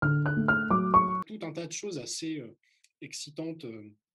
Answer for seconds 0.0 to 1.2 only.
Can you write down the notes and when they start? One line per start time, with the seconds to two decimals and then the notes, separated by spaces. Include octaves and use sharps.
0.02 D3 F6
0.26 F#6
0.36 A3
0.48 F6
0.70 F#3 D6
0.94 C#6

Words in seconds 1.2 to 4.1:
tout un tas de choses assez excitantes